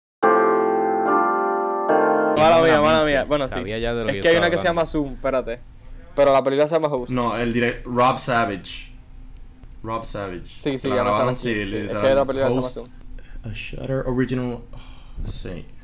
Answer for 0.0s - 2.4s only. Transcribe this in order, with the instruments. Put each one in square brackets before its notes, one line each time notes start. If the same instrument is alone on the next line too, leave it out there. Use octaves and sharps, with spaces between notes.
[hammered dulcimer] A2 F3 C4 G4
G3 D4 F4
D#3 A3 C4 F4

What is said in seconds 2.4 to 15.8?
mala mía, mala mía. Bueno, sí. Sabía ya de lo Es que hay una que se llama Zoom, espérate. Pero la película se llama Host. No, el director Rob Savage. Rob Savage. Sí, sí, La ya aquí, sí, sí. Es que la película se llama Host, Zoom. A Shutter Original. Sí,